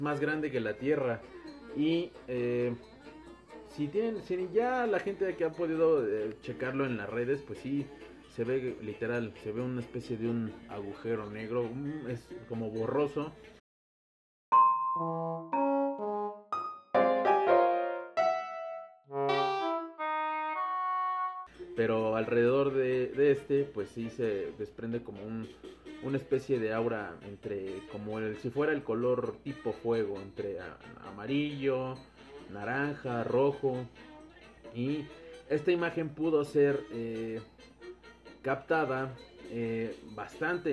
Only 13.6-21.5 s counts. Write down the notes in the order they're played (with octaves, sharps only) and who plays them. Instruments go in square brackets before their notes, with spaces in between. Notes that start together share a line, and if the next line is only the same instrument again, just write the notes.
[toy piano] A#5 C6
[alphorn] E3
[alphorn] C#4 [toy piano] A#5
[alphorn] G#3
[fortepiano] D#6
G#3 C4 G#4 D5 F5
G4 D5 D#5 G5 G#5
F4 A#4 C5 C#5 D#5
E5 F#5
[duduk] C#3
[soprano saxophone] G4
[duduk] E4
[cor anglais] D#4
F#4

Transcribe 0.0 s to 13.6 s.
más grande que la Tierra. Y eh, si tienen si ya la gente que ha podido eh, checarlo en las redes pues sí se ve literal se ve una especie de un agujero negro es como borroso